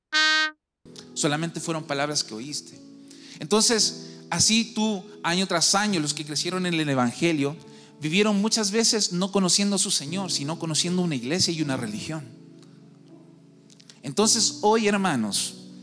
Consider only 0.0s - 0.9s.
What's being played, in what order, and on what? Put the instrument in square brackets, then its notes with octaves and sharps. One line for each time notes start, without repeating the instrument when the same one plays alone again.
[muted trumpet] D#4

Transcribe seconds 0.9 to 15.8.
Solamente fueron palabras que oíste. Entonces, así tú, año tras año, los que crecieron en el Evangelio, vivieron muchas veces no conociendo a su Señor, sino conociendo una iglesia y una religión. Entonces, hoy, hermanos,